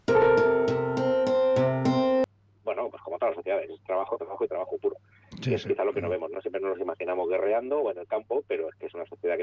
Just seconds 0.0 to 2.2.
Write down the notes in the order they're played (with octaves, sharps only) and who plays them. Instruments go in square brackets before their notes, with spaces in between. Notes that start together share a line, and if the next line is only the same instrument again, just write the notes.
[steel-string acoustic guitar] C3 [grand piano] A#4
[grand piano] A4
A#4
[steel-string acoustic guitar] C3
C3
C4
C4
C3
C4